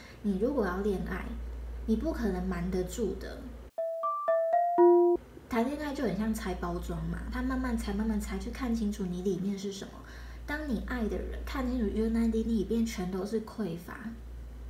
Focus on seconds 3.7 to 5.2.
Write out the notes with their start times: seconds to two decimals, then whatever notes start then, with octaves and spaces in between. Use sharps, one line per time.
3.78 E5
4.03 D6
4.28 E5
4.53 F5
4.78 F4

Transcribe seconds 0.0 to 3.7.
你如果要恋爱，你不可能瞒得住的。